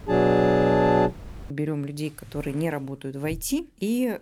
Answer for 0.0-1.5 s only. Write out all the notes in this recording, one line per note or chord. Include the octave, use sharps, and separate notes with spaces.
B2 F#3 D4 G#4 A5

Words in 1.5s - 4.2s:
берем людей, которые не работают в IT, и